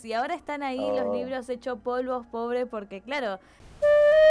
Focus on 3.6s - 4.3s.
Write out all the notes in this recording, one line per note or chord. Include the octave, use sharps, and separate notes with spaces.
D5
D#5